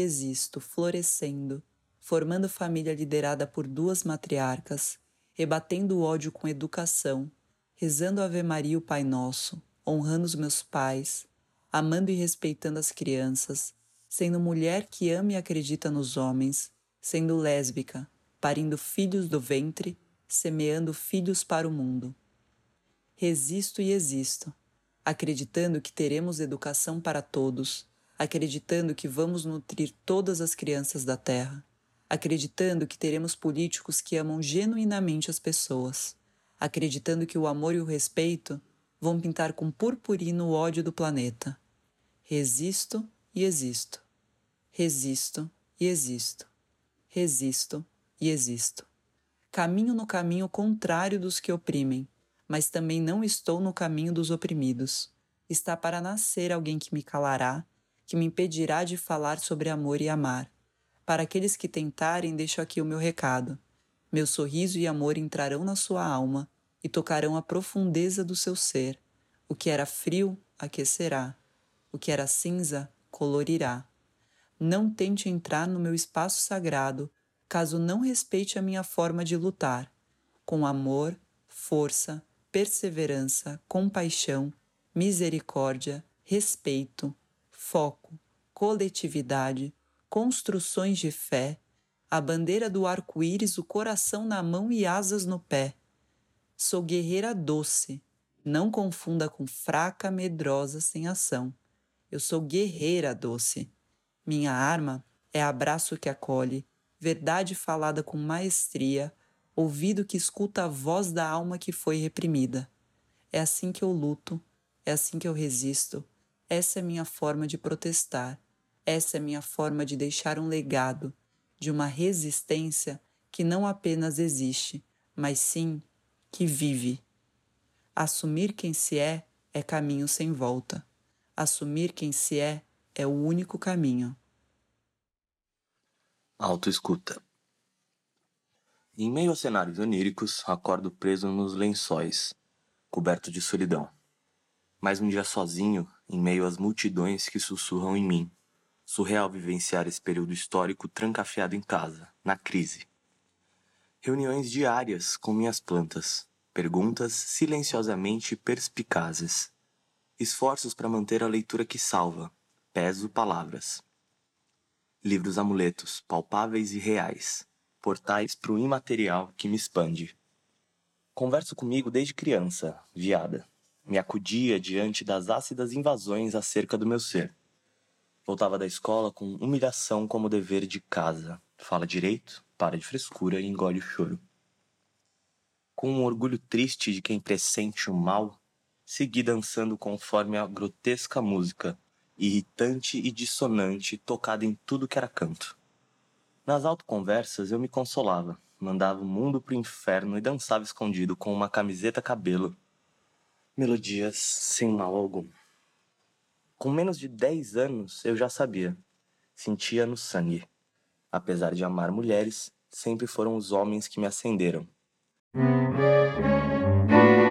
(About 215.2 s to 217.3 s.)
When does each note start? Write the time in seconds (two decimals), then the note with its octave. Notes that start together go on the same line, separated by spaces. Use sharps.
215.37 C3 B3
215.75 C#3 G#4 D5
216.17 D2 G#3 C#4 C#5
216.61 G2
216.90 A2 A#3 D4 F4 F#4 B4